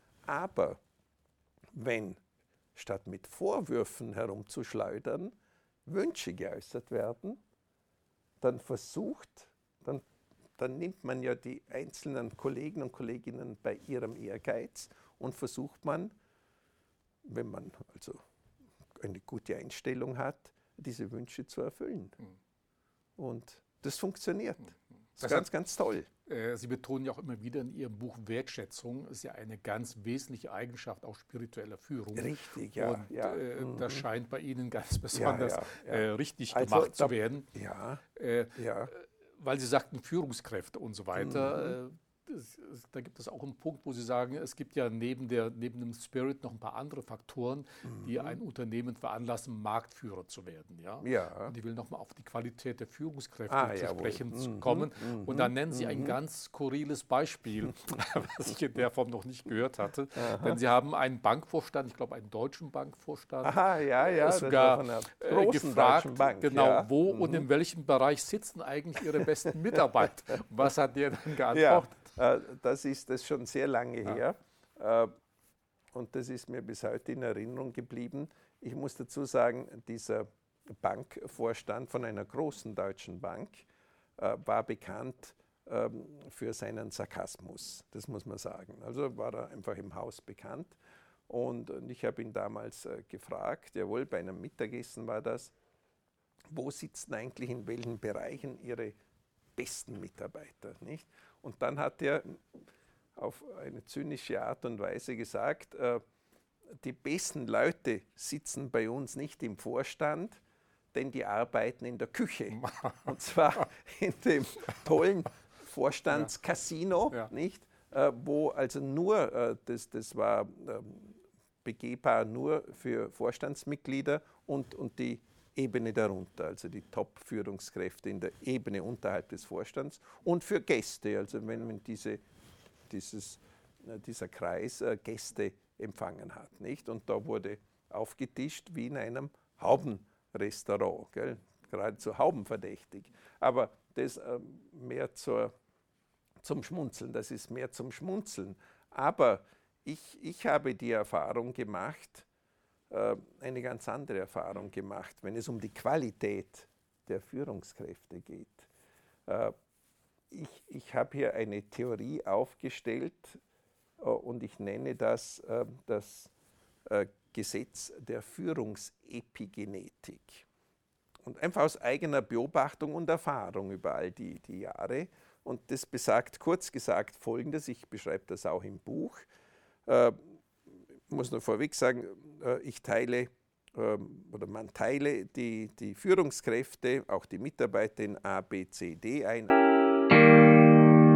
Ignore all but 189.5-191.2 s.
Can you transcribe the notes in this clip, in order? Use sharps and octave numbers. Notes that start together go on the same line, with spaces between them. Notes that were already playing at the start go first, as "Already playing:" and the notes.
Already playing: C#4 E4 G4 A#4 E5
D#3 G3 A#3